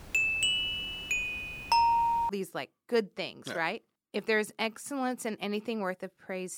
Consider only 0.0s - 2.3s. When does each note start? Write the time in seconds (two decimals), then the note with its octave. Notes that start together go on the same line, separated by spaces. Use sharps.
0.15 E7
0.43 F#7
1.11 D#7
1.72 A#5